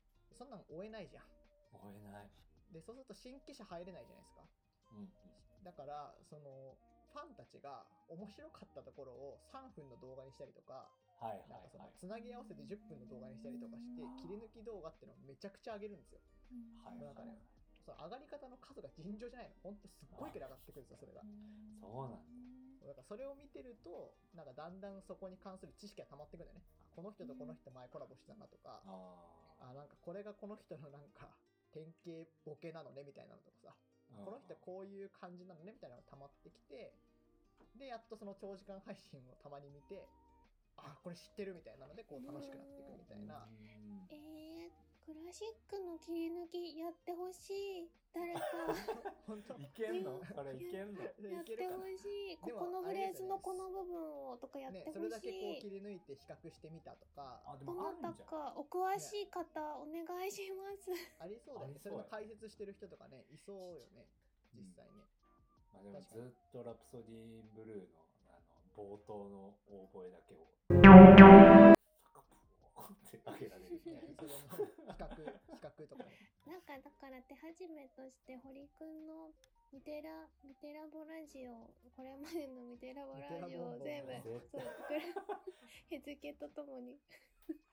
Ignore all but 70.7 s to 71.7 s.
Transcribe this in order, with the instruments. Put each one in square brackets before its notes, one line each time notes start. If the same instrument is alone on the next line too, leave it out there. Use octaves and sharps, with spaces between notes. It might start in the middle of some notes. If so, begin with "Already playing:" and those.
Already playing: [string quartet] F#2 C#3 F3
[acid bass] G3
F#3
G3
[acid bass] G3 [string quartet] G#3 B3 E4